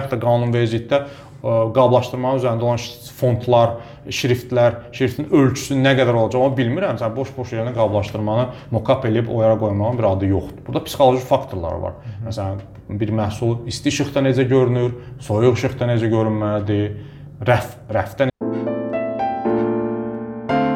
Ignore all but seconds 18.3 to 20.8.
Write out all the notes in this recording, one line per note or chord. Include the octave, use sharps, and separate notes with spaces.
A#2 A3 C4 E4
D5
E5
G5
A#2 A3 D4 F4
D3 A3 C4 F5